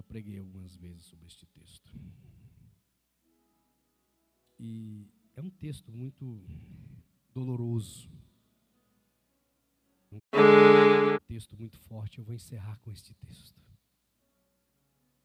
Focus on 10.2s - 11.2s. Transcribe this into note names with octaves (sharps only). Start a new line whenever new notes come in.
D3 G#3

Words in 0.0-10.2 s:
preguei algumas vezes sobre este texto. E é um texto muito doloroso. Um